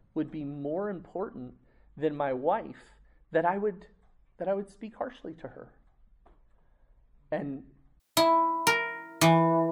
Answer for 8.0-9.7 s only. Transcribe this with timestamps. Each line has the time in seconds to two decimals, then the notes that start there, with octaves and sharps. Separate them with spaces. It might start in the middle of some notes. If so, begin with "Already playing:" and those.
8.17 E4
8.67 A#4
9.21 E3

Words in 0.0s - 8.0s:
would be more important than my wife that I would that I would speak harshly to her?" And